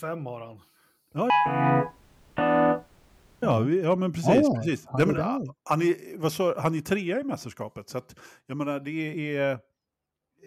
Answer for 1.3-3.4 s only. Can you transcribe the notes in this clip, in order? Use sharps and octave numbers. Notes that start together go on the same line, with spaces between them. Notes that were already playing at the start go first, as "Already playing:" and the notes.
Already playing: G#5 B5
C#3 E3 B3
E3 B3 D4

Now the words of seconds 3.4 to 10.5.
ja, vi, ja men precis. Ja, precis. Han, men, han, är, vad så, han är trea i mästerskapet. Så att, jag menar, det är...